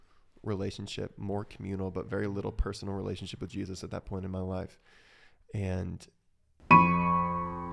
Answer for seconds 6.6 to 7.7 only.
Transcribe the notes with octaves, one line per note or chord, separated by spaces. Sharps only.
F2 B5 C#6 D#7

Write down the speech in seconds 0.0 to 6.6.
relationship, more communal, but very little personal relationship with Jesus at that point in my life. And